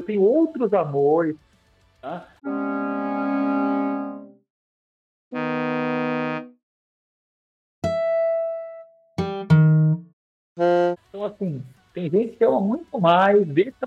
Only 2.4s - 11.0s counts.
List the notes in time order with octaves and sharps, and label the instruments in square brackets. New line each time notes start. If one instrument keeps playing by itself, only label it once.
[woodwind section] C3 G3 G#3 B3 C#4
[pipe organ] D#3 [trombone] B3
[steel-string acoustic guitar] E5
G3
D#3
[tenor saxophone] F3